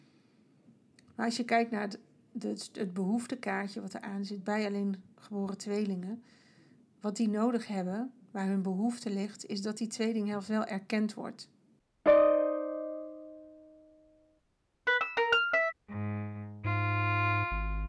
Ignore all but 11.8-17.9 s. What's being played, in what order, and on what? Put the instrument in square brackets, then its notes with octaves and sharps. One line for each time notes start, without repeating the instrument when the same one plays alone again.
[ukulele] D#4 C5 D5 D#5
[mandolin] B4
E6
A#4
F6
E5
[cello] G#2
[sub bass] G#2 [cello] F4
[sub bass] G#1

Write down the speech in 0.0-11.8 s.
Maar als je kijkt naar het het, het behoeftekaartje wat er aan zit bij alleen geboren tweelingen, wat die nodig hebben, waar hun behoefte ligt, is dat die tweelinghelft wel erkend wordt.